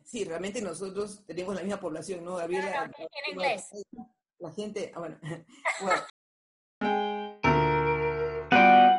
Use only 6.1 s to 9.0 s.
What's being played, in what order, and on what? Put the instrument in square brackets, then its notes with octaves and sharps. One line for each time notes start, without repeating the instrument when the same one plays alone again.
[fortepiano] G#3 G5
[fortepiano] D2 A#2 [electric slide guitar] A#4
[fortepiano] G3 F4 G5 [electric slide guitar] B3 F#4 D5 [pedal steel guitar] F#5